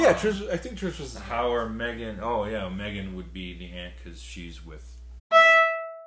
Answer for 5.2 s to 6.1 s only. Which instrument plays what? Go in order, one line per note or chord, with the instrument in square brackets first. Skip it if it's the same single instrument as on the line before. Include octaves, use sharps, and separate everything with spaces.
[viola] E5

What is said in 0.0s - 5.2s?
yeah. Trish, I think Trish was. How are Megan? Oh yeah, Megan would be the aunt because she's with